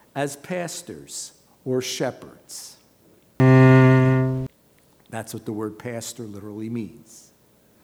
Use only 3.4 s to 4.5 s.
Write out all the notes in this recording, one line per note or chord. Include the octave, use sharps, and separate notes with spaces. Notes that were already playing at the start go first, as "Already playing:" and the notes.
Already playing: C3